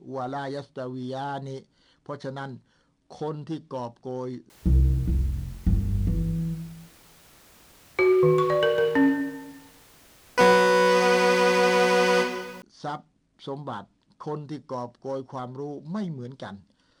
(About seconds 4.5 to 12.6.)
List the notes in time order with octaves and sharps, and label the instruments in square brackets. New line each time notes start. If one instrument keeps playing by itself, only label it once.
[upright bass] C2 D#3
F1
G1 F2
E3
[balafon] F#4
D#3
C#6
D5
A#4
A#4
C#4
[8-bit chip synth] F#3 B3 B4